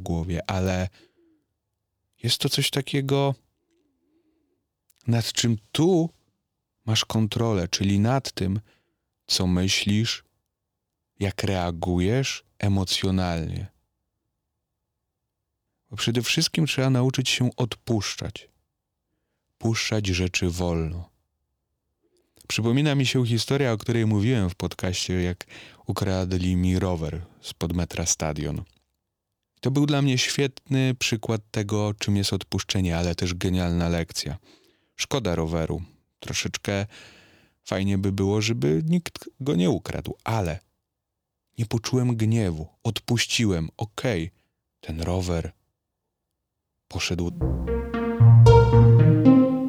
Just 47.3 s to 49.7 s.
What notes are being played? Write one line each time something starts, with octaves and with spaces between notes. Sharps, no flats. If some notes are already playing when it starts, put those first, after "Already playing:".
Already playing: F3
C2
A#3
A#3
A#2
C2 A#4
A#2
D#3
C4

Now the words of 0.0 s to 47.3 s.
głowie, ale jest to coś takiego, nad czym tu masz kontrolę, czyli nad tym, co myślisz, jak reagujesz emocjonalnie. Bo przede wszystkim trzeba nauczyć się odpuszczać, puszczać rzeczy wolno. Przypomina mi się historia, o której mówiłem w podcaście, jak ukradli mi rower spod metra stadion. To był dla mnie świetny przykład tego, czym jest odpuszczenie, ale też genialna lekcja. Szkoda roweru. Troszeczkę fajnie by było, żeby nikt go nie ukradł, ale nie poczułem gniewu, odpuściłem, okej, okay, ten rower poszedł